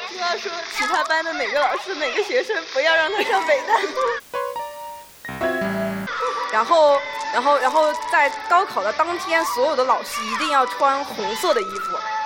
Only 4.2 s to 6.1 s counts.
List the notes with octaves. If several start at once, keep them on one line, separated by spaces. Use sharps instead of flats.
B4 C#5 C6
D5 A#5
C2 A#6
C4 F4 F#4 E5 G#6
A1 G3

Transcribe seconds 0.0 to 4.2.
就要说其他班的哪个老师、哪个学生不要让他上北大。